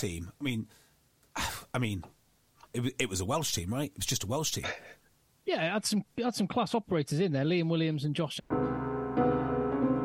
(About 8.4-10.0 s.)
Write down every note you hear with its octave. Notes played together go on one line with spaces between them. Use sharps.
C#2 C3 D#3 B3
C#2 C3 D#3 B3
B3
C#4
C3 D#3 C4